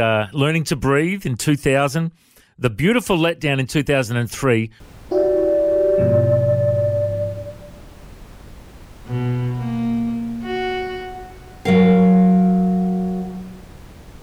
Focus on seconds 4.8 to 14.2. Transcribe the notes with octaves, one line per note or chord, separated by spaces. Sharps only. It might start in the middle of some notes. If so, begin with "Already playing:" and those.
E4 F#4 G4 D5
G#2 B2 F3
B2
A#3
F#4
F#3 A#4 F5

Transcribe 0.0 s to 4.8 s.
uh, Learning to Breathe in 2000. The Beautiful Letdown in 2003